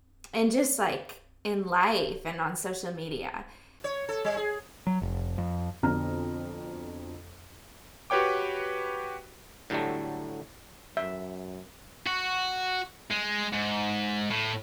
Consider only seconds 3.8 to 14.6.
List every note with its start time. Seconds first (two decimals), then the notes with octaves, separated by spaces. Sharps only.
3.84 C#5
4.09 A4
4.24 G3
4.37 G#4
4.87 F#3
5.02 F1
5.38 F2
5.83 F2 B2 D3 A#5 F6
8.10 F#4 G4 B4 C#5 G5 D6
9.70 A2 D3 F#3 G3 A3
10.97 F#2 E5
12.06 F#4
13.11 G#3
13.53 G#2
14.30 A2